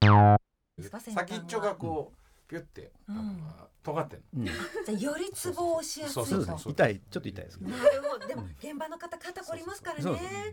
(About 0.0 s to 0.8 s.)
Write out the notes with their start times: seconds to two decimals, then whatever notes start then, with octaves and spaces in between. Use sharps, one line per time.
0.02 G#2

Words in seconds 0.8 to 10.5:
んですか先端は。先っちょがこうピュってあのうん尖ってんの。うん、じゃあよりツボをしやすいと。そうですね。痛い。ちょっと痛いですけど。なるほど。でも現場の方肩こりますからそうですね。